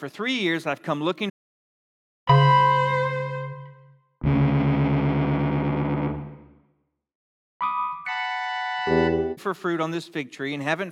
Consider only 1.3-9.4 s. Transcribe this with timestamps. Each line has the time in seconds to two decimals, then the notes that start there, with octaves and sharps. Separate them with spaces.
2.29 C#3 C5 B5
4.24 D2 C#3
7.61 B5 D6 D#6
8.06 F#5 A5 B5 C#7
8.87 E2 G4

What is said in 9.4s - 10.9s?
for fruit on this fig tree and haven't